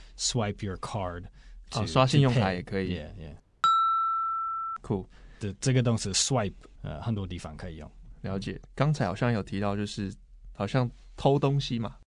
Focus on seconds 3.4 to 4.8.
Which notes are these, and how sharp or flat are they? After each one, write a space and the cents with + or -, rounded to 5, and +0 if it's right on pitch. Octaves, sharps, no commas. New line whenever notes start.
E6 +20